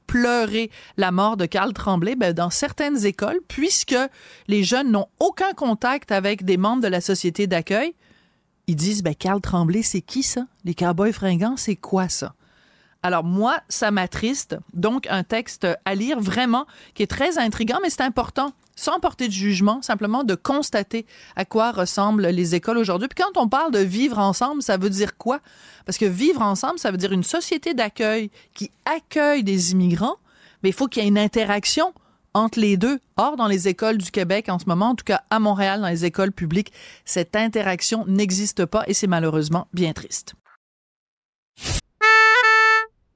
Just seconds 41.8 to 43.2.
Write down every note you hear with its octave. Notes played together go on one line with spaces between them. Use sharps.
A4
B4
A4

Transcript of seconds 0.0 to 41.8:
pleurer la mort de Carl Tremblay, ben, dans certaines écoles, puisque les jeunes n'ont aucun contact avec des membres de la société d'accueil, ils disent, ben, Carl Tremblay, c'est qui ça? Les Cowboys fringants, c'est quoi ça? Alors moi, ça m'attriste. Donc un texte à lire vraiment qui est très intriguant, mais c'est important, sans porter de jugement, simplement de constater à quoi ressemblent les écoles aujourd'hui. Puis quand on parle de vivre ensemble, ça veut dire quoi? Parce que vivre ensemble, ça veut dire une société d'accueil qui accueille des immigrants, mais il faut qu'il y ait une interaction entre les deux. Or, dans les écoles du Québec en ce moment, en tout cas à Montréal, dans les écoles publiques, cette interaction n'existe pas et c'est malheureusement bien triste.